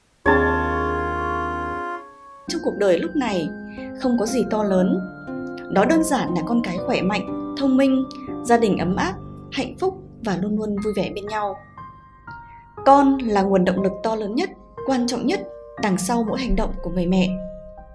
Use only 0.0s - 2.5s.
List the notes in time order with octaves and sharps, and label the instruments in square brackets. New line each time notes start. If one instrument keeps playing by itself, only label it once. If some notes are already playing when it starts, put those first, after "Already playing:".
[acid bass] D#2 [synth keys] C4 D4 G#4 [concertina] F4 [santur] C#5 A5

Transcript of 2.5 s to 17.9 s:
trong cuộc đời lúc này. Không có gì to lớn. Đó đơn giản là con cái khỏe mạnh thông minh gia đình ấm áp hạnh phúc và luôn luôn vui vẻ bên nhau. Con là nguồn động lực to lớn nhất quan trọng nhất đằng sau mỗi hành động của người mẹ.